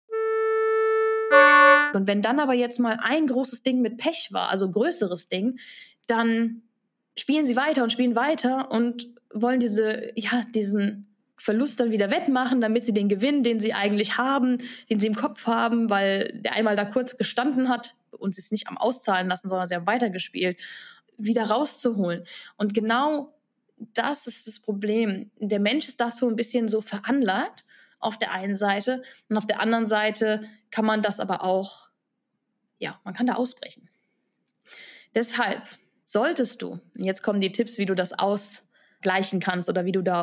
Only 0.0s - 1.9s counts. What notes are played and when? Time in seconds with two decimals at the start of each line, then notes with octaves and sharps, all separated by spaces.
0.11 A4
1.31 D4 C#5 C#6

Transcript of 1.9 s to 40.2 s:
Und wenn dann aber jetzt mal ein großes Ding mit Pech war, also größeres Ding, dann spielen sie weiter und spielen weiter und wollen diese, ja, diesen Verlust dann wieder wettmachen, damit sie den Gewinn, den sie eigentlich haben, den sie im Kopf haben, weil der einmal da kurz gestanden hat und sie es nicht am Auszahlen lassen, sondern sie haben weitergespielt, wieder rauszuholen. Und genau das ist das Problem. Der Mensch ist dazu ein bisschen so veranlagt auf der einen Seite und auf der anderen Seite kann man das aber auch, ja, man kann da ausbrechen. Deshalb solltest du, jetzt kommen die Tipps, wie du das ausgleichen kannst oder wie du da